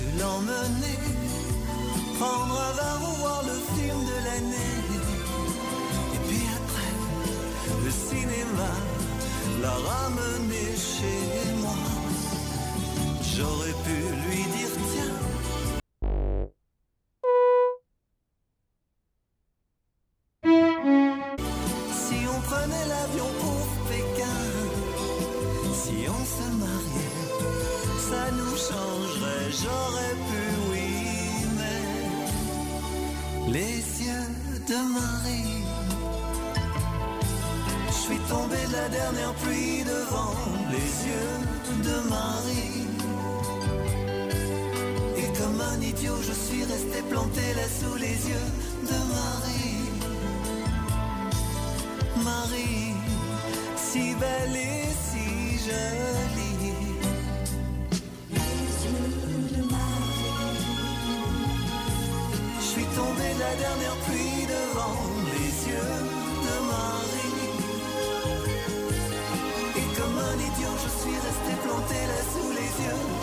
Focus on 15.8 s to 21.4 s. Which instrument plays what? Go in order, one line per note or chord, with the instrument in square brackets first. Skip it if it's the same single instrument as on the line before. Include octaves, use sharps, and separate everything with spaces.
[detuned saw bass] G1
[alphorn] B4
[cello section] E4
C#4